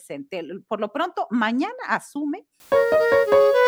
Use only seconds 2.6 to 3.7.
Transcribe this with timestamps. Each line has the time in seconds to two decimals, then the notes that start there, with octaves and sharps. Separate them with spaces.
2.72 A#4 C#5
2.92 D#5
2.98 A#4
3.12 C#5
3.26 G#4
3.32 C#5
3.52 B4